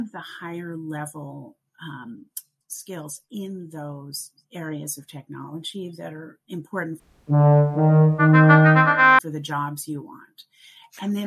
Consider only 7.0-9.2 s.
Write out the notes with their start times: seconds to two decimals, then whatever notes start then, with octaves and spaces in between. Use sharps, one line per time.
7.30 D3
7.75 D#3
8.19 D#3 D4
8.34 C4
8.49 D4
8.65 D#4
8.75 C4
8.87 D4
8.97 C4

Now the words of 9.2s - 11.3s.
for the jobs you want. And then